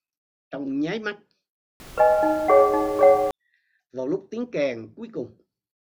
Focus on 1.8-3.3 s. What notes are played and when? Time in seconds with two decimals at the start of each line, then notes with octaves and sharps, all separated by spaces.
1.98 B4 D#5 G#5
2.23 D#4
2.48 G#4 C#5 F#5
2.73 D#4
2.99 G#4 C#5 F#5